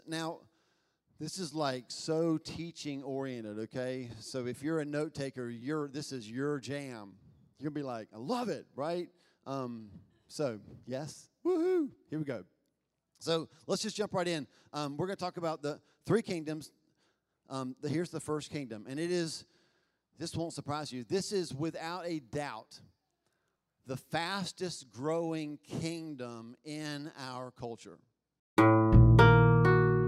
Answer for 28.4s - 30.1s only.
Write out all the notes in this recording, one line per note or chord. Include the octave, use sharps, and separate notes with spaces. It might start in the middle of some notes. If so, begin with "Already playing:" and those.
A2
A#1 D#3
A#3
F#4